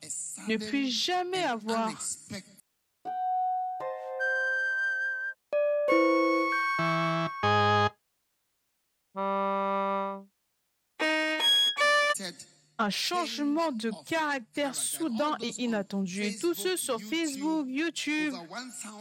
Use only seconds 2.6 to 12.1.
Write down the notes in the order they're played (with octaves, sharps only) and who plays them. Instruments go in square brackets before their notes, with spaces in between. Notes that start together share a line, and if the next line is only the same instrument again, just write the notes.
[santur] F#5 G5
C5 D#5 A5
[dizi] G6
[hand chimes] D5
[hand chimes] E4 B4 C5 [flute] C#6
[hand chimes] G6
[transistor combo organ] E3
G#2 G#4 D#5
[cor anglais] G3
[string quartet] D#4
G#6
D5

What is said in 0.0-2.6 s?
ne puisse jamais avoir